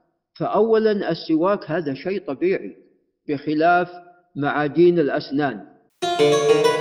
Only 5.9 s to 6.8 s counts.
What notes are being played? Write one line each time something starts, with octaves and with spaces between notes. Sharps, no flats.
F4
D3
C#5
D#3
B4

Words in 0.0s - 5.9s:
فأولا السواك هذا شيء طبيعي بخلاف معاجين الأسنان.